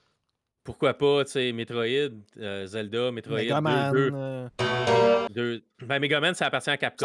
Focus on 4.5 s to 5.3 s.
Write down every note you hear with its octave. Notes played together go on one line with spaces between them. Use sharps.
B2 A3
G3 A#3